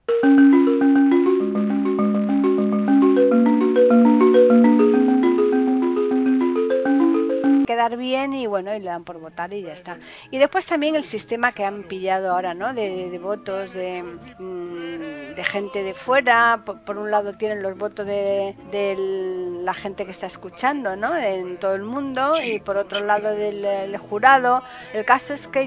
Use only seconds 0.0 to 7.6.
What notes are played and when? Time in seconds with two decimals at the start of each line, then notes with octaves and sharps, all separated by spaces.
0.09 A#4
0.23 C#4
0.38 C#4
0.53 F4
0.67 A#4
0.81 C#4
0.96 C#4
1.12 F4
1.26 F#4
1.40 G#3
1.55 G#3
1.70 C#4
1.85 F#4
1.99 G#3
2.14 G#3
2.29 C#4
2.44 F#4
2.58 G#3
2.73 G#3
2.88 C#4
3.02 F#4
3.17 B4
3.31 A#3
3.46 D4
3.61 F#4
3.76 B4
3.91 A#3
4.05 D4
4.21 F#4
4.34 B4
4.50 A#3
4.64 D4
4.79 G#4
4.94 C4
5.08 C4
5.23 F4
5.38 G#4
5.52 C4
5.67 C4
5.82 F4
5.96 G#4
6.11 C4
6.26 C4
6.41 F4
6.56 A4
6.70 C5
6.85 C#4
7.00 E4
7.14 A4
7.29 C5
7.44 C#4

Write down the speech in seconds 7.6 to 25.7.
quedar bien y bueno, y le dan por votar y ya está. Y después también el sistema que han pillado ahora, ¿no? De, votos de, mm, de, gente de fuera. Por, un lado tienen los votos de, la gente que está escuchando, ¿no? En todo el mundo y por otro lado del, jurado. El caso es que